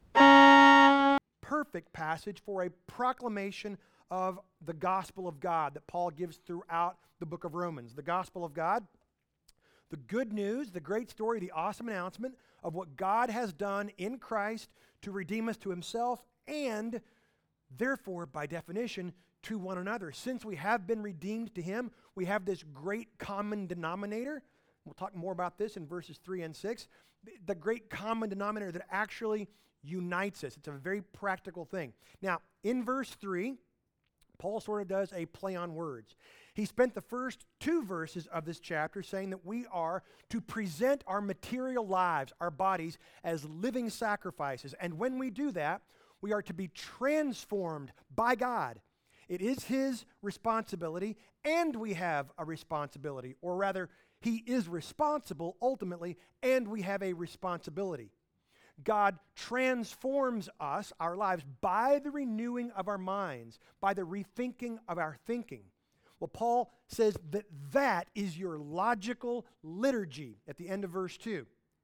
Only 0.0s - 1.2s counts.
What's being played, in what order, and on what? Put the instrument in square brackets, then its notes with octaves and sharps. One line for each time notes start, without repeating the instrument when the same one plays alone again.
[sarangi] C#4 [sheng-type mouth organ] A#5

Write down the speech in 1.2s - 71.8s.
perfect passage for a proclamation of the gospel of God that Paul gives throughout the book of Romans. The gospel of God, the good news, the great story, the awesome announcement of what God has done in Christ to redeem us to himself and therefore, by definition, to one another. Since we have been redeemed to Him, we have this great common denominator. We'll talk more about this in verses 3 and 6. The great common denominator that actually unites us. It's a very practical thing. Now, in verse 3, Paul sort of does a play on words. He spent the first two verses of this chapter saying that we are to present our material lives, our bodies, as living sacrifices. And when we do that, we are to be transformed by God. It is His responsibility, and we have a responsibility, or rather, He is responsible ultimately, and we have a responsibility. God transforms us, our lives, by the renewing of our minds, by the rethinking of our thinking. Well, Paul says that that is your logical liturgy at the end of verse 2.